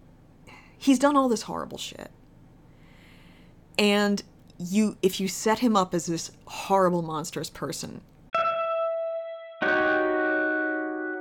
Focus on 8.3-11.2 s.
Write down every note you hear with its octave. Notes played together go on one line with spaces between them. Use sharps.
E5
D#4 F#4 G4 C#5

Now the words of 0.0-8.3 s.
He's done all this horrible shit. And you if you set him up as this horrible monstrous person